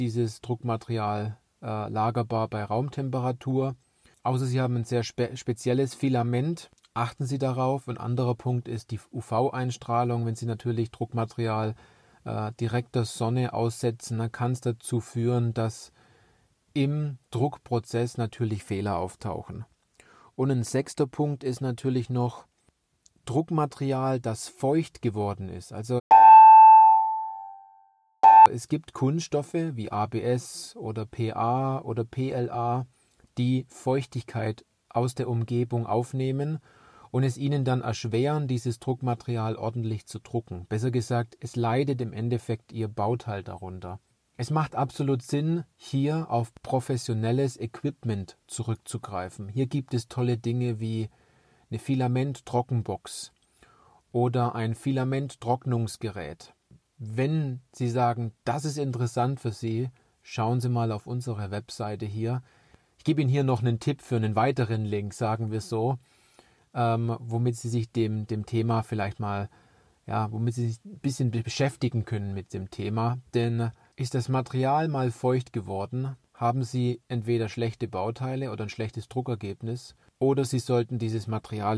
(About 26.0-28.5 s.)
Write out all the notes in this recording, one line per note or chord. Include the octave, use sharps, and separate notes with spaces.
G5 A5
G5 A5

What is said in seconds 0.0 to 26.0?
dieses Druckmaterial äh, lagerbar bei Raumtemperatur. Außer Sie haben ein sehr spe spezielles Filament, achten Sie darauf. Ein anderer Punkt ist die UV-Einstrahlung. Wenn Sie natürlich Druckmaterial äh, direkt der Sonne aussetzen, dann kann es dazu führen, dass im Druckprozess natürlich Fehler auftauchen. Und ein sechster Punkt ist natürlich noch Druckmaterial, das feucht geworden ist. Also